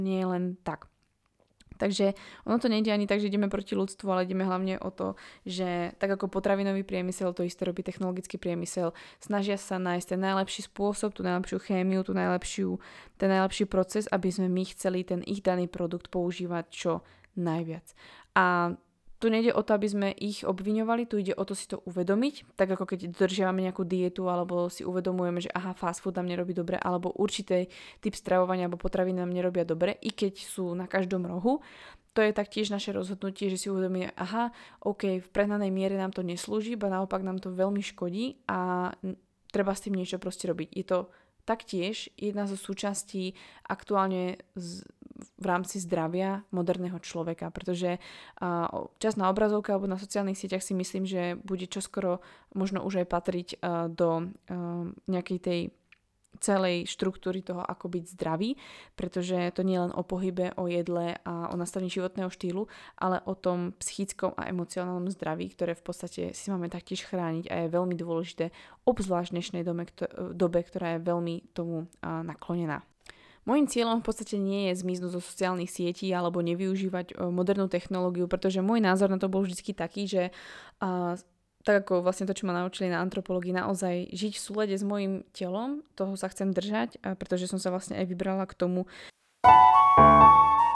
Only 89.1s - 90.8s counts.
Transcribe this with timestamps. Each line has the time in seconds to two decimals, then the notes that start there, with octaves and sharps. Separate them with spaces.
89.44 F#5 A5 B5
89.74 C#6
89.97 D2
90.21 A5
90.58 A#5